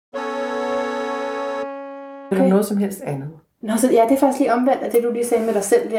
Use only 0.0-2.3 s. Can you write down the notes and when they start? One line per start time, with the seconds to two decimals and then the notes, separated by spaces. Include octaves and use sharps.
0.14 B3 C#4 A4 C#5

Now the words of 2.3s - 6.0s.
eller noget som helst andet. Nå, så ja, det er faktisk lige omvendt af det, du lige sagde med dig selv der.